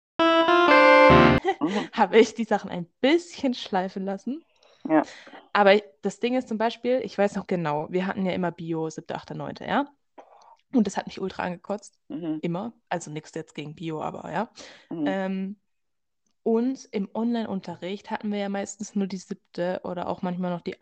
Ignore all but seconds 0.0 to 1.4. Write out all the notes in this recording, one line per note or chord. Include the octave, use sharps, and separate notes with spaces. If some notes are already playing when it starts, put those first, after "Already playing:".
E4
F4
D4 C5
D#2 C3 F3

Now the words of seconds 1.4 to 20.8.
mhm. habe ich die Sachen ein bisschen schleifen lassen. Ja. Aber das Ding ist zum Beispiel, ich weiß noch genau, wir hatten ja immer Bio 7., 8., 9., ja. Und das hat mich ultra angekotzt. Mhm. Immer. Also nichts jetzt gegen Bio, aber ja. Mhm. Ähm, und im Online-Unterricht hatten wir ja meistens nur die siebte oder auch manchmal noch die